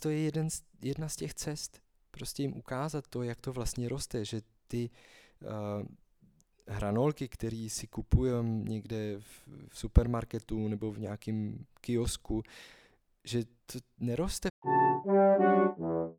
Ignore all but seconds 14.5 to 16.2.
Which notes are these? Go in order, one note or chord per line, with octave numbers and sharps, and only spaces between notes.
A#1 C#3 F#4 A5
G3
F#3 G3 C#4 D4 F#4
E2